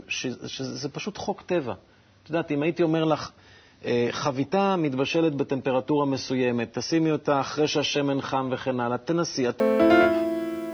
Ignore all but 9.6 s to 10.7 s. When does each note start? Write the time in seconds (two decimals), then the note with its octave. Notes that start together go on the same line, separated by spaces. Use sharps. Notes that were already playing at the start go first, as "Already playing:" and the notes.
Already playing: A3 C4
9.80 E4
9.90 F4
10.00 E4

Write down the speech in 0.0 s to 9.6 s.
ש, שזה פשוט חוק טבע. את יודעת, אם הייתי אומר לך, אה, חביתה מתבשלת בטמפרטורה מסוימת, תשימי אותה אחרי שהשמן חם וכן הלאה, תנסי, את